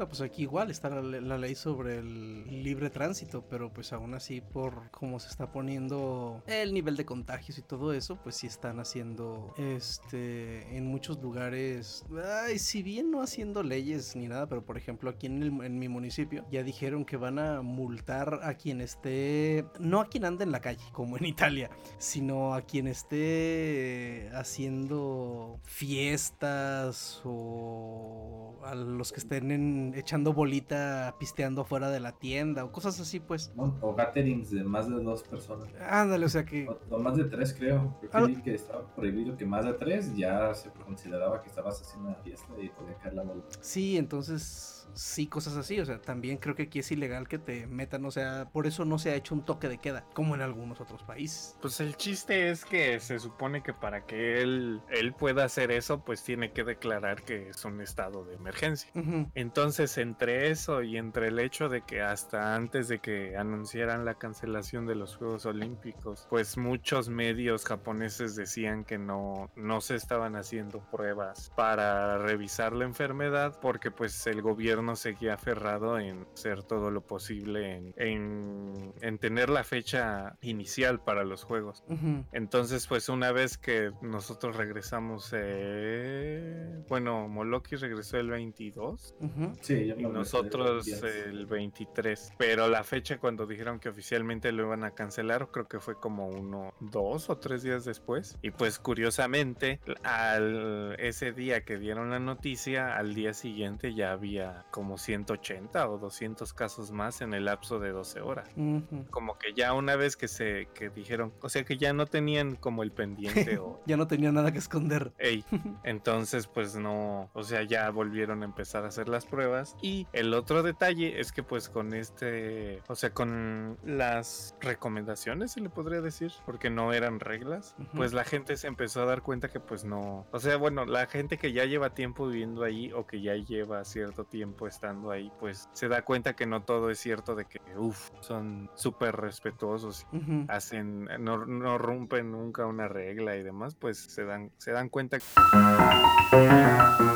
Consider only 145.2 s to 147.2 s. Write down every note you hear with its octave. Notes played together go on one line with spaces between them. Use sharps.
E6
G#2
B1
F7
A#5
E7
C3
C#3
B2
E6
A#2